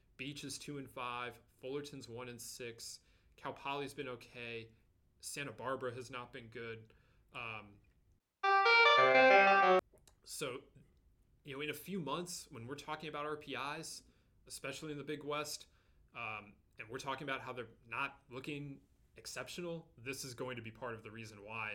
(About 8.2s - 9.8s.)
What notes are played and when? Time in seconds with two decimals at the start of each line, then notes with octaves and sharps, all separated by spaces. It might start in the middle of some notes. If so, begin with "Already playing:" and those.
8.43 G4
8.65 A#4
8.85 D5
8.97 C3
9.14 C4
9.30 G3
9.47 G4
9.62 F#3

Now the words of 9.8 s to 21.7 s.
so, you know, in a few months, when we're talking about RPIs, especially in the Big West, um, and we're talking about how they're not looking exceptional, this is going to be part of the reason why.